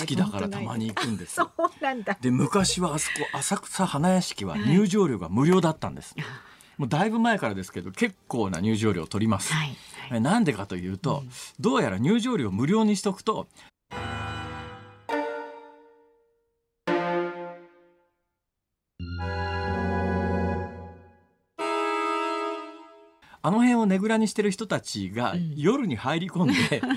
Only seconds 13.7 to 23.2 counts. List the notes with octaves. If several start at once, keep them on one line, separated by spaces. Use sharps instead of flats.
D#1 G#1 D#2 B4
D4 A#4 A#5
F3 D4
F2 F6
G3 B4 G#5
F2 F#3 A#3
D#4 E4 G#4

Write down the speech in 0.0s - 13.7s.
私好きだからたまに行くんです。そうなんだ。で昔はあそこ浅草花屋敷は入場料が無料だったんです。はいもうだいぶ前からですけど結構な入場料を取ります。はいはい、なんでかというと、うん、どうやら入場料を無料にしとくと